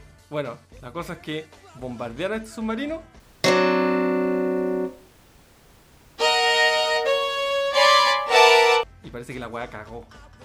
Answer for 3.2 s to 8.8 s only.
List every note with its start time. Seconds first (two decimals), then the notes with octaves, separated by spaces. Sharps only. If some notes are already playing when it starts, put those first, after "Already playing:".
3.44 F#3 C4 D4
6.19 A#4 D#5 F#5
7.06 C#5
7.74 C#5 D5 G#5 B5 C6
8.29 A#4 B4 E5 F#5 A5 D6